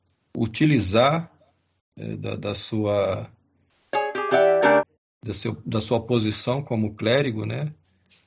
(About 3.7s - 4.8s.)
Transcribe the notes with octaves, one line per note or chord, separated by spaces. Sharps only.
G#4 C#5
G4 G#4
E3 G4 D5 E5 F#5
C#3 A3 D4 G4 A#4 D5